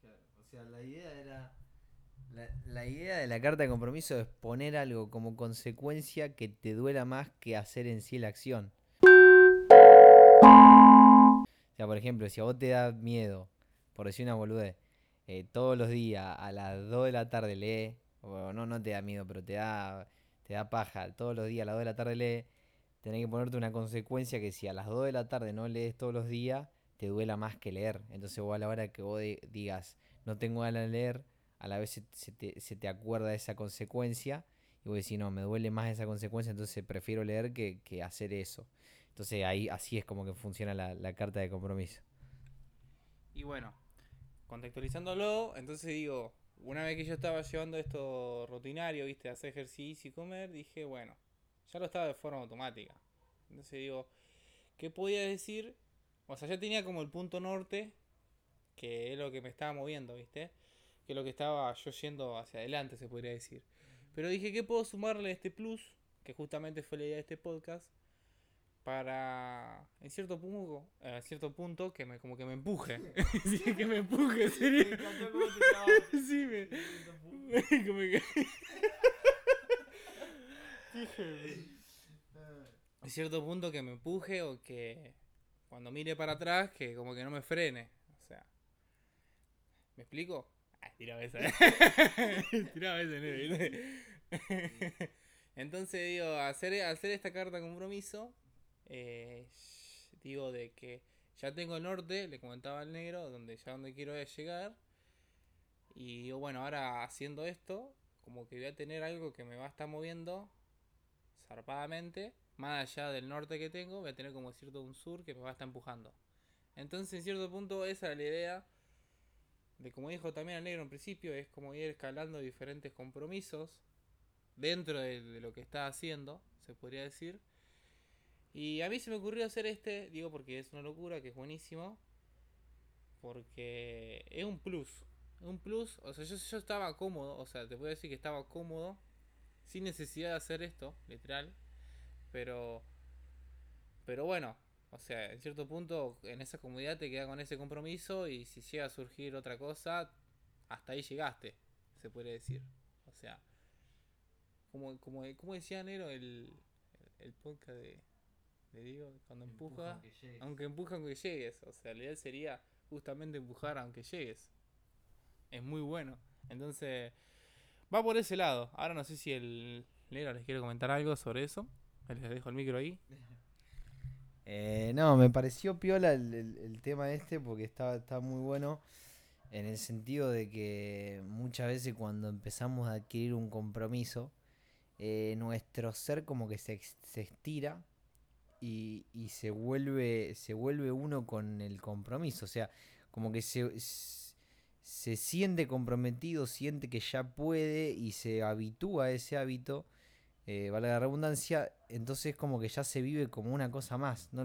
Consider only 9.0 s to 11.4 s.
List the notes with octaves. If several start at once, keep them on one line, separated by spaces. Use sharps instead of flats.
F#4 G6
A4 B4 C#5 F5 F#5
A3 C4 G#5 B5 C6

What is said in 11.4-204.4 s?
O sea, por ejemplo, si a vos te da miedo, por decir una boludez, eh, todos los días a las 2 de la tarde lee, o no, no te da miedo, pero te da, te da paja, todos los días a las 2 de la tarde lee, tenés que ponerte una consecuencia que si a las 2 de la tarde no lees todos los días, te duela más que leer. Entonces vos a la hora que vos di- digas, no tengo ganas de leer, a la vez se, te, se te acuerda esa consecuencia y vos decís, no, me duele más esa consecuencia, entonces prefiero leer que, que hacer eso. Entonces ahí así es como que funciona la, la carta de compromiso. Y bueno, contextualizándolo, entonces digo, una vez que yo estaba llevando esto rutinario, viste, hacer ejercicio y comer, dije, bueno, ya lo estaba de forma automática. Entonces digo, ¿qué podía decir? O sea, ya tenía como el punto norte, que es lo que me estaba moviendo, viste, que es lo que estaba yo yendo hacia adelante, se podría decir. Pero dije, ¿qué puedo sumarle a este plus? Que justamente fue la idea de este podcast. Para, en cierto punto, en cierto punto que me, como que me empuje. sí, que me empuje, sí, me, como que... en cierto punto que me empuje o que cuando mire para atrás que como que no me frene. O sea, ¿me explico? Ah, tiraba esa. tiraba esa, ¿viste? Entonces digo, hacer, hacer esta carta compromiso, eh, digo de que ya tengo el norte, le comentaba al negro, donde ya donde quiero llegar. Y digo, bueno, ahora haciendo esto, como que voy a tener algo que me va a estar moviendo zarpadamente, más allá del norte que tengo, voy a tener como cierto un sur que me va a estar empujando. Entonces, en cierto punto, esa era la idea de, como dijo también el negro en principio, es como ir escalando diferentes compromisos dentro de, lo que está haciendo, se podría decir. Y a mí se me ocurrió hacer este, digo porque es una locura, que es buenísimo. Porque es un plus. Un plus, o sea, yo, yo estaba cómodo, o sea, te puedo decir que estaba cómodo, sin necesidad de hacer esto, literal. Pero, pero bueno, o sea, en cierto punto, en esa comodidad te queda con ese compromiso y si llega a surgir otra cosa, hasta ahí llegaste, se puede decir. O sea, como, como, como decía Nero el, el podcast de, de Diego, cuando empuja, aunque aunque empuja aunque llegues. O sea, la idea sería justamente empujar aunque llegues. Es muy bueno. Entonces, va por ese lado. Ahora no sé si el Nero les quiere comentar algo sobre eso. Les dejo el micro ahí. Eh, no, me pareció piola el, tema este porque estaba, estaba muy bueno en el sentido de que muchas veces cuando empezamos a adquirir un compromiso, eh, nuestro ser como que se, se estira y, y se vuelve, se vuelve uno con el compromiso. O sea, como que se, se siente comprometido, siente que ya puede y se habitúa a ese hábito eh, valga la redundancia, entonces como que ya se vive como una cosa más, no